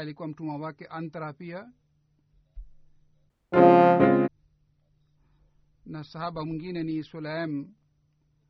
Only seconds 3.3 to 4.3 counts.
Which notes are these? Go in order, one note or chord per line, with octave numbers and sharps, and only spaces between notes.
C#3 F3 G#3 C4 F4
C#3 G#3 C4 F4